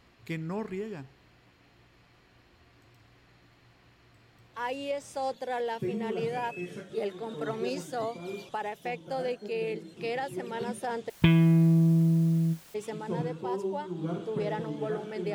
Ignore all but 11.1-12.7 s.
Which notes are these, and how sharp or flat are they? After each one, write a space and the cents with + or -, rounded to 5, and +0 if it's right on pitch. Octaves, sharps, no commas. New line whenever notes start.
E3 -5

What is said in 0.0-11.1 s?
que no riegan. Ahí es otra la finalidad y el compromiso para efecto de que, que era Semana Santa